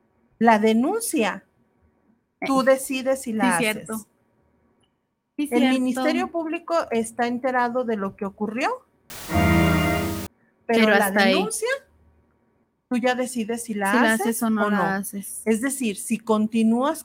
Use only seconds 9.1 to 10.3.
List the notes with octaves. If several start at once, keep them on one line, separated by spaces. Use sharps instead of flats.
E2 G2 A3 D#4 F5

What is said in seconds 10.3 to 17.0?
pero, Pero la hasta ahí. denuncia, tú ya decides si la, si la haces, haces o no la haces. Es decir, si continúas